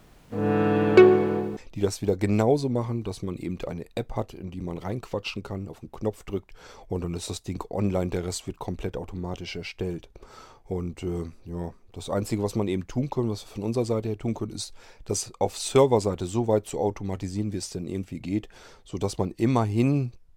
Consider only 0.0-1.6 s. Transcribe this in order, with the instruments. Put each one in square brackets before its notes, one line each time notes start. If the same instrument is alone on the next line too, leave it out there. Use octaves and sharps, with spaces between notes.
[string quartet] G#2 D3 E3
[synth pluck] F#4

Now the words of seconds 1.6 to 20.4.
die das wieder genauso machen, dass man eben eine App hat, in die man reinquatschen kann, auf den Knopf drückt und dann ist das Ding online, der Rest wird komplett automatisch erstellt. Und äh, ja, das Einzige, was man eben tun können, was wir von unserer Seite her tun können, ist, das auf Serverseite so weit zu automatisieren, wie es denn irgendwie geht, sodass man immerhin